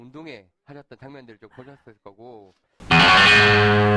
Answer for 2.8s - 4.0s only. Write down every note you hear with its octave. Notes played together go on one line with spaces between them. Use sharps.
E2
F2
F#2
G2
G#2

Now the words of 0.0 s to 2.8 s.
운동회 하셨던 장면들을 좀 보셨을 거고,